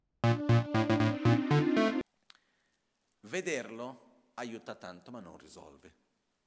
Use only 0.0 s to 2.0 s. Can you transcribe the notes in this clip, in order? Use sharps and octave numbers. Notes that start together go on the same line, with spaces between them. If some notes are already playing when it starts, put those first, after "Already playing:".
A#2 D4
A#2
A2
A2
A2 C4 D#4
A#2
D4 F4
D3
A3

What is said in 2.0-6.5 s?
Vederlo aiuta tanto ma non risolve,